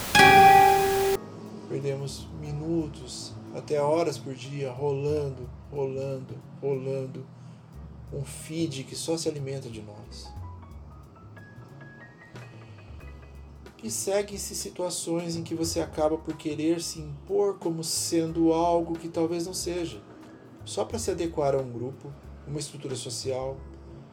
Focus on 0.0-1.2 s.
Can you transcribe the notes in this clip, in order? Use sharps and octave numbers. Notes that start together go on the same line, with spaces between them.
G4 G#5